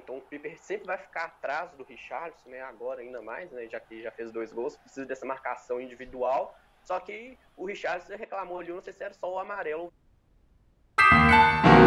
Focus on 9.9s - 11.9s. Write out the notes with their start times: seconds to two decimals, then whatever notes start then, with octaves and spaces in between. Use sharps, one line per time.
10.98 D6 D#6 G6 B6 C7 E7
11.11 D#2
11.29 A5 F#6 C#7
11.64 B1 C3 D#3 A#3 F#4 G4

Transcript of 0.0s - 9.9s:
Então o Piper sempre vai ficar atrás do Richardson, né? Agora ainda mais, né? Já que já fez dois gols, precisa dessa marcação individual. Só que o Richardson reclamou ali, não sei se era só o amarelo ou o